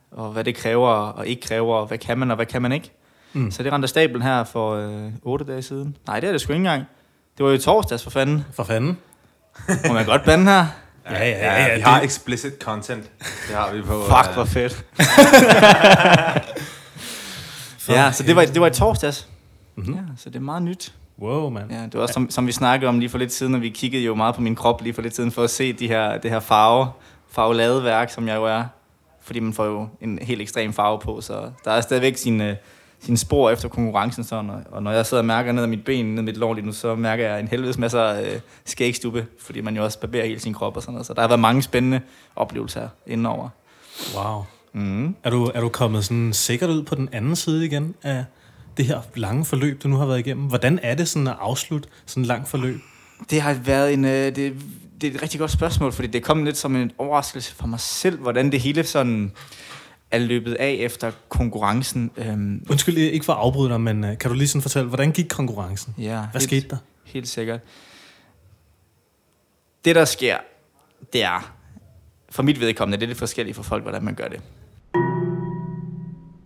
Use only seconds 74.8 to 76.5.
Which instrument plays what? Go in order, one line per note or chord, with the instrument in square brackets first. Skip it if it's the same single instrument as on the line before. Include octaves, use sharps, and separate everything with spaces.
[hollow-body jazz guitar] C3 E3 F#3 [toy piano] F4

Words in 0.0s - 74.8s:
og hvad det kræver og ikke kræver, og hvad kan man og hvad kan man ikke. Mm. Så det rendte stablen her for øh, 8 dage siden. Nej, det er det sgu ikke engang. Det var jo torsdags for fanden. For fanden. Må man godt bande her? Ja, ja, ja. ja, vi det- har explicit content. Det har vi på... Fuck, øh, hvor fedt. ja, så det var, det var i torsdags. Mm-hmm. Ja, så det er meget nyt. Wow, mand. Ja, det var også, som, som vi snakkede om lige for lidt siden, og vi kiggede jo meget på min krop lige for lidt siden, for at se de her, det her farve, farveladeværk, som jeg jo er. Fordi man får jo en helt ekstrem farve på, så der er stadigvæk sine, sine spor efter konkurrencen. Sådan, og, og når jeg sidder og mærker ned ad mit ben, ned ad mit lår lige nu, så mærker jeg en helvedes masse øh, skægstube, fordi man jo også barberer hele sin krop og sådan noget. Så der har været mange spændende oplevelser indenover. Wow. Mm. Er du, er du kommet sådan sikkert ud på den anden side igen af det her lange forløb, du nu har været igennem? Hvordan er det sådan at afslutte sådan et langt forløb? Det har været en, øh, det, det er et rigtig godt spørgsmål, fordi det kom lidt som en overraskelse for mig selv, hvordan det hele sådan er løbet af efter konkurrencen. Øhm, Undskyld, ikke for at afbryde dig, men øh, kan du lige sådan fortælle, hvordan gik konkurrencen? ja, Hvad helt, skete der? Helt sikkert. Det, der sker, det er, for mit vedkommende, det er lidt forskelligt for folk, hvordan man gør det.